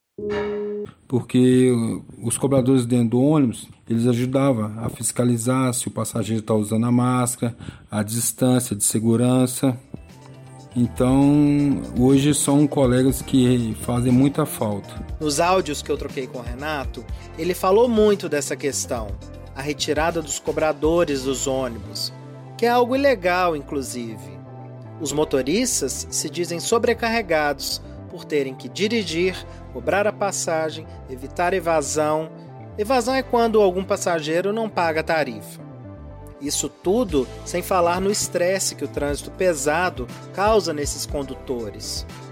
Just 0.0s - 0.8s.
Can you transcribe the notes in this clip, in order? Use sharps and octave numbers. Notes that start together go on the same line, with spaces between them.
G#3